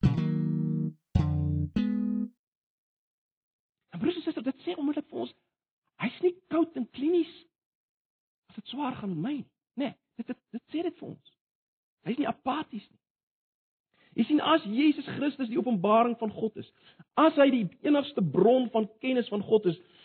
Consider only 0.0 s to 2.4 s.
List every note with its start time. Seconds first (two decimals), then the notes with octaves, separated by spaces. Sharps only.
0.03 A#2 C#3 F#3
0.17 D#3 F#3 A#3
1.15 F2 D3
1.76 G#3 B3